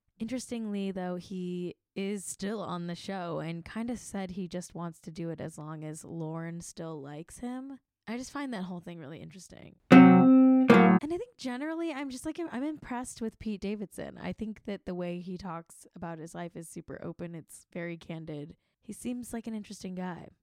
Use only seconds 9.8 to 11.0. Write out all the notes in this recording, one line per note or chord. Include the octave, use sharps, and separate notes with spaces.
C3 F#3 C4
A2 F#3 A#3